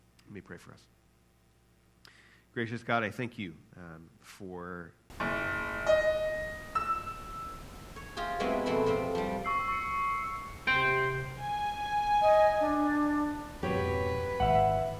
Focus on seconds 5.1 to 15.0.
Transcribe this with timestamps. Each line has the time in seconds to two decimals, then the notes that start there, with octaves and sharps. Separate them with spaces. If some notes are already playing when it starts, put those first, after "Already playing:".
5.20 F#1
5.86 D#5
6.75 E6
7.96 C#5
8.17 F4 G4 G#4 C5
8.40 F#3 G#3 B3 C4 E4 F#4
8.66 F2 B2 C4 A4 E5 B5
8.86 C3 F3 C4
9.15 F3 G3
9.45 C#6 E6 C7
9.68 C#6 C#7
10.67 C3 C5 G5
11.39 G#5
12.22 D#5
12.60 D4
13.63 F2 G#2 B2 F#3 G4 B4 C#5
14.40 G#1 G#2 E3 E5 F#5